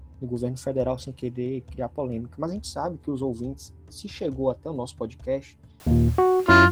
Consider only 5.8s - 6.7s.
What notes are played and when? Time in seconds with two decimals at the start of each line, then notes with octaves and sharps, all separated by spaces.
5.87 D#2 A#2
6.18 F#4
6.48 F#2 F#3 E4 F4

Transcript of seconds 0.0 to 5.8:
do governo federal, sem querer criar polêmica. Mas a gente sabe que os ouvintes, se chegou até o nosso podcast,